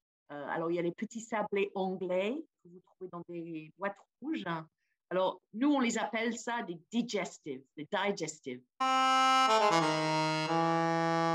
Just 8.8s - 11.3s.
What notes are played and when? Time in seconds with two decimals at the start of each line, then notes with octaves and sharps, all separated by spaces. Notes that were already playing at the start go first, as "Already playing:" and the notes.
Already playing: C4
9.49 A3
9.60 G#3
9.71 E3
9.81 D#3
10.48 E3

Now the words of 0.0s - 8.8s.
Euh, alors, il y a les petits sablés anglais que vous trouvez dans des boîtes rouges. Alors, nous, on les appelle ça des digestives, des digestives.